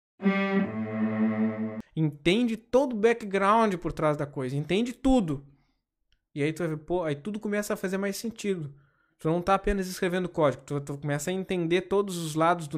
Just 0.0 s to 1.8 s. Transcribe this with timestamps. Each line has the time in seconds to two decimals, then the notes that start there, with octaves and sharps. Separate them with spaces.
0.21 G3
0.63 A2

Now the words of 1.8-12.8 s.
entende todo o background por trás da coisa, entende tudo. E aí tu vai ver, pô, aí tudo começa a fazer mais sentido. Tu não está apenas escrevendo código, tu, tu, começa a entender todos os lados do